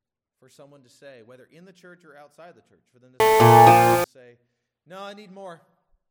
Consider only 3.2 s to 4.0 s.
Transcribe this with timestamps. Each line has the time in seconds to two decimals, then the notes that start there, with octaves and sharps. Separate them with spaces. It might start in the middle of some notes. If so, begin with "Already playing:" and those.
Already playing: A3
3.40 A#2
3.67 F3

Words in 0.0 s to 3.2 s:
for someone to say, whether in the church or outside the church, for them to